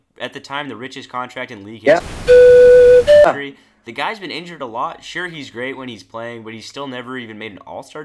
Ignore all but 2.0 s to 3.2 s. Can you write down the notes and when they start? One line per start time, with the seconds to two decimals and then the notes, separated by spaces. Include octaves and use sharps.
2.28 B4
3.07 D5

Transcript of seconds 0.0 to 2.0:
at the time the richest contract in league yeah.